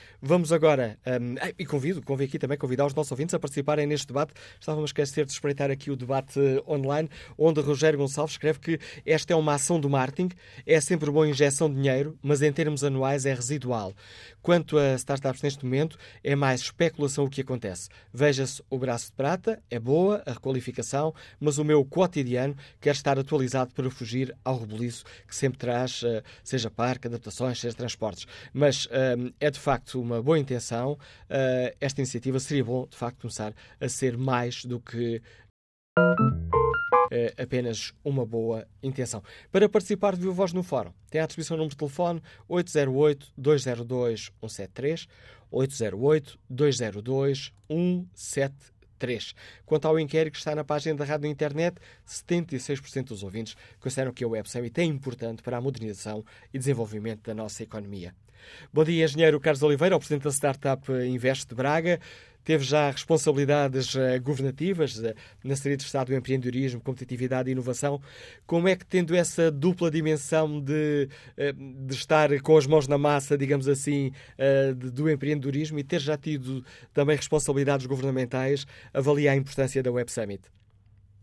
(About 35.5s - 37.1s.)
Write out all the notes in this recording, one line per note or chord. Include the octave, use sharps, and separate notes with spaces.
F3 B4 D#5 F6
C3 A3 E6
E2
C2 A4 A#4 C6
F6
B4 G#5 C6 D6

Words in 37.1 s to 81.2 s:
apenas uma boa intenção. Para participar de Viva Voz no Fórum, tem à disposição o número de telefone 808-202-173 808-202-173. Quanto ao inquérito que está na página da rádio internet, 76% dos ouvintes consideram que a Web Summit é importante para a modernização e desenvolvimento da nossa economia. Bom dia, engenheiro Carlos Oliveira, o presidente da Startup Invest de Braga teve já responsabilidades uh, governativas uh, na Secretaria de Estado do Empreendedorismo, Competitividade e Inovação. Como é que, tendo essa dupla dimensão de, uh, de estar com as mãos na massa, digamos assim, do empreendedorismo e ter já tido também responsabilidades governamentais, avalia a importância da Web Summit?